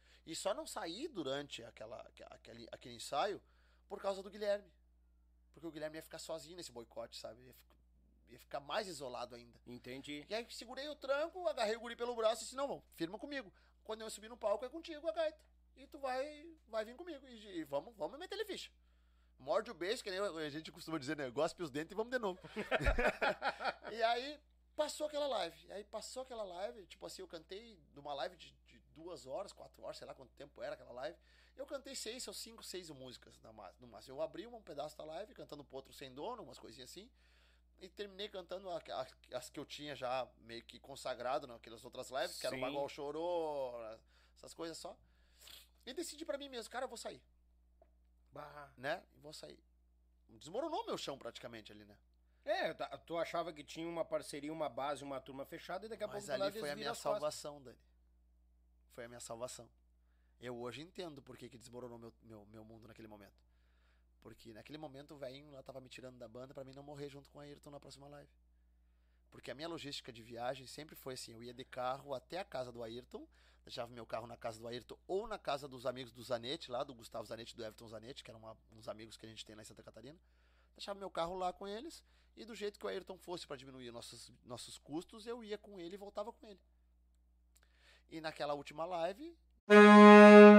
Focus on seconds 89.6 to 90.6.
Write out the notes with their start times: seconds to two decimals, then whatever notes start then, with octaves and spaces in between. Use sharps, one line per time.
89.71 G#3